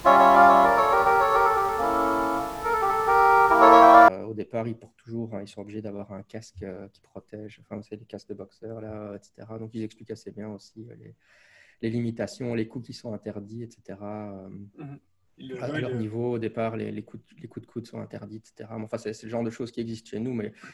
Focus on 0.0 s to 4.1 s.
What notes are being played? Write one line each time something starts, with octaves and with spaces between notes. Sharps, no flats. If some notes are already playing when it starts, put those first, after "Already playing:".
G3 C#4 F4 C#5 E5
C#5 E5
D5 F5
C#5 E5
A#4 D5
A4 C#5
G4 A#4
G4 A#4
A4 C#5
G4 A#4
A4
G4
A4
A#3 C#4 E4
A#4
A4
G4
A4
G4 A#4
A#3 E4 G4 A#4
A4 C#5
C#5 E5
E5 G5
D5 F5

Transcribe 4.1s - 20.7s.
au départ, ils portent toujours, hein, ils sont obligés d'avoir un casque qui protège. Enfin, c'est des casques de boxeur, là, etc. Donc, ils expliquent assez bien aussi les, les limitations, les coups qui sont interdits, etc. Euh, mhm. à, leur niveau, au départ, les, les, coups, les, coups, de coude sont interdits, etc. Enfin, c'est le genre de choses qui existent chez nous, mais